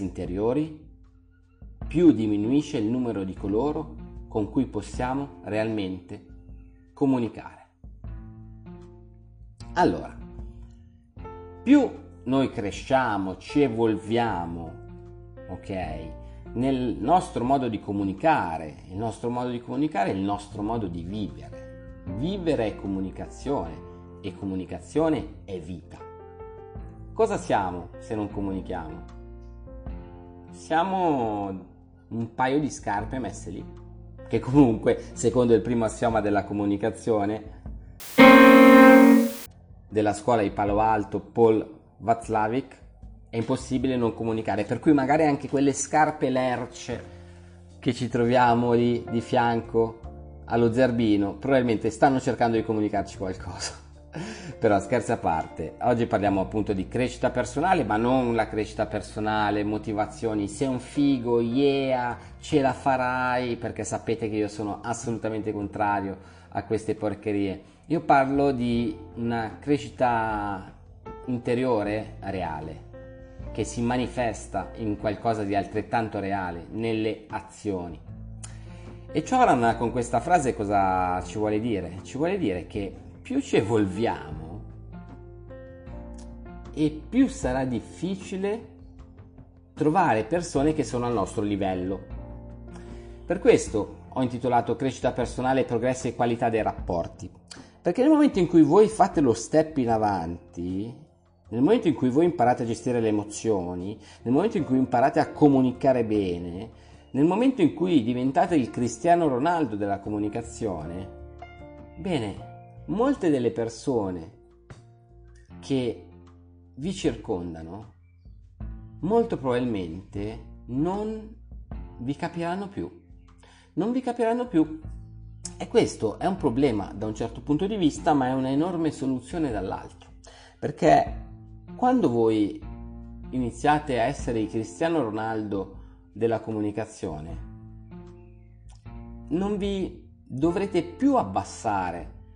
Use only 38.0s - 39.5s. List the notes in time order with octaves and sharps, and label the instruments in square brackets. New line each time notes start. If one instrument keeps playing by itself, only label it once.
[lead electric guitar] A#3 C#4 [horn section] C4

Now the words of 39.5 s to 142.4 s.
della scuola di Palo Alto, Paul Václavic, è impossibile non comunicare, per cui magari anche quelle scarpe lerce che ci troviamo lì di fianco allo zerbino probabilmente stanno cercando di comunicarci qualcosa. Però scherzi a parte, oggi parliamo appunto di crescita personale, ma non la crescita personale, motivazioni, sei un figo, yeah, ce la farai, perché sapete che io sono assolutamente contrario a queste porcherie io parlo di una crescita interiore reale, che si manifesta in qualcosa di altrettanto reale, nelle azioni. E Choran con questa frase cosa ci vuole dire? Ci vuole dire che più ci evolviamo e più sarà difficile trovare persone che sono al nostro livello. Per questo ho intitolato Crescita personale, progressi e qualità dei rapporti perché nel momento in cui voi fate lo step in avanti, nel momento in cui voi imparate a gestire le emozioni, nel momento in cui imparate a comunicare bene, nel momento in cui diventate il Cristiano Ronaldo della comunicazione, bene, molte delle persone che vi circondano molto probabilmente non vi capiranno più. Non vi capiranno più e questo è un problema da un certo punto di vista, ma è un'enorme soluzione dall'altro. Perché quando voi iniziate a essere il Cristiano Ronaldo della comunicazione, non vi dovrete più abbassare